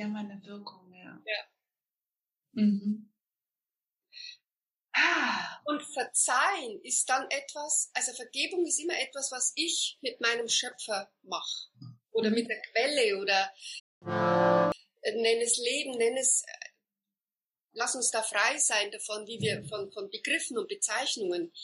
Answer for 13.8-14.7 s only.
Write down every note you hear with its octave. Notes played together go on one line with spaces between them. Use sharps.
A2 D3 F3